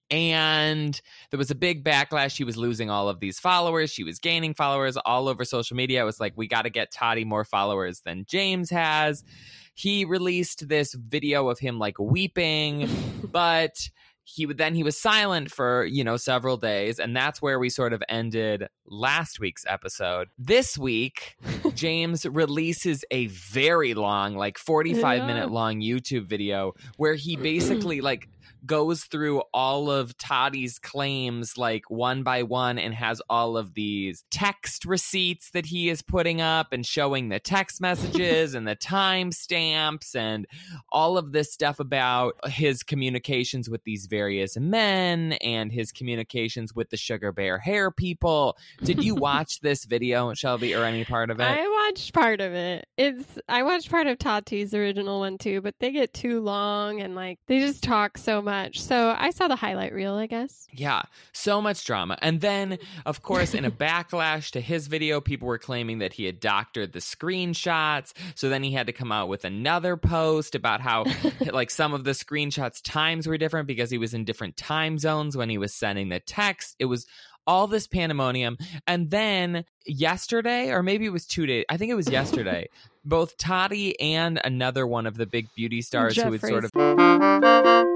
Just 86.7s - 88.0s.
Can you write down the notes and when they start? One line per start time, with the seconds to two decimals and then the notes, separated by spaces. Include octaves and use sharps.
86.76 D3 F4
86.98 F3 D4
87.19 G3 D4
87.42 A#3 C5
87.64 A#3 F4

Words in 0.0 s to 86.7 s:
And there was a big backlash. She was losing all of these followers. She was gaining followers all over social media. It was like, we got to get Tati more followers than James has. He released this video of him like weeping, but he would then he was silent for you know several days and that's where we sort of ended last week's episode this week james releases a very long like 45 yeah. minute long youtube video where he basically like goes through all of Tati's claims like one by one and has all of these text receipts that he is putting up and showing the text messages and the timestamps and all of this stuff about his communications with these various men and his communications with the sugar bear hair people. Did you watch this video, Shelby, or any part of it? I watched part of it. It's I watched part of Tati's original one too, but they get too long and like they just talk so much much. So I saw the highlight reel, I guess. Yeah, so much drama. And then, of course, in a backlash to his video, people were claiming that he had doctored the screenshots. So then he had to come out with another post about how, like, some of the screenshots times were different because he was in different time zones when he was sending the text. It was all this pandemonium. And then yesterday, or maybe it was two days, I think it was yesterday, both Tati and another one of the big beauty stars Jeffree who had sort of